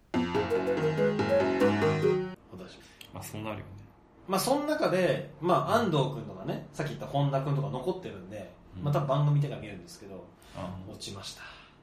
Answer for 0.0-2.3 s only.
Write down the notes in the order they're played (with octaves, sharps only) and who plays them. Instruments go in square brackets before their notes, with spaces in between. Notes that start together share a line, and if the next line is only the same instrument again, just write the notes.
[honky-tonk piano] F2 [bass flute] B3
[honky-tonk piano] F#1 [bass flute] G#4
[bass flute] A#4
[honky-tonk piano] F#2
[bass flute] B4
[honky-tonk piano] D#3
[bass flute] A#4
[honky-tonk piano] G#3 [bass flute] B4
[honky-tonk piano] F#1
[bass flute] C#5
[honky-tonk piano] F#2
[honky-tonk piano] G#2 [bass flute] B4
[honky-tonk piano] D#3 [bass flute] A#4
[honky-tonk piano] F#3 [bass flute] G#4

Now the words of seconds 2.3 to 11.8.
う私。まあそうなるよね。まあその中で、まあ安藤くんとかねさっき言った本田くんとか残ってるんで、うん。また番組でが見るんですけどあ落ちました。